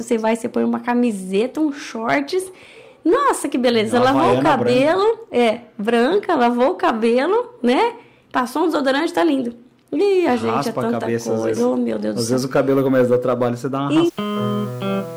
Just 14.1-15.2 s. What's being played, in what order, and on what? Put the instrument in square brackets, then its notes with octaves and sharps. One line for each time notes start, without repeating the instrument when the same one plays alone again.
[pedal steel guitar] G#3
[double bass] B2
[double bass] E3 [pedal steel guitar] G3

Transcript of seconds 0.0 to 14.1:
Você vai, você põe uma camiseta, um shorts. Nossa, que beleza. Lavou o cabelo, é, branca, lavou o cabelo, né? Passou um desodorante, tá lindo. Ih, a gente Raspa é a tanta cabeça às coisa. vezes. Oh, meu Deus do Às céu. vezes o cabelo começa a dar trabalho, você dá uma raspada.